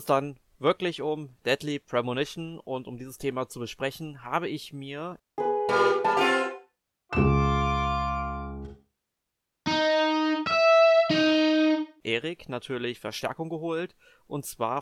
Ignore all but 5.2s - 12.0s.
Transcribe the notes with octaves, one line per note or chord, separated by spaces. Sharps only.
G#4 B4
A#2 G3 B4
G3 A5
C4 F4 G4 F#5
C#2 F4 D6 E7
D#4
E5
D#4